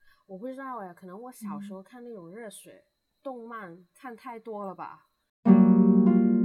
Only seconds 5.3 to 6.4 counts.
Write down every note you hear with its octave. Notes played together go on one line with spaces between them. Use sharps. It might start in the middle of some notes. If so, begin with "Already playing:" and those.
F#3 G3 A#3
F4